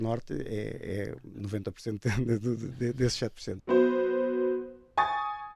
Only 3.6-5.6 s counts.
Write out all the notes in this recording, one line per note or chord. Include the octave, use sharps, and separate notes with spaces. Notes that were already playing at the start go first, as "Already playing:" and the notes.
F#3 B3 C5
G#5 C#6 D#6 A6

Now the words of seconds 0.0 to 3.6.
Norte, é, é 90% de, desses 7%.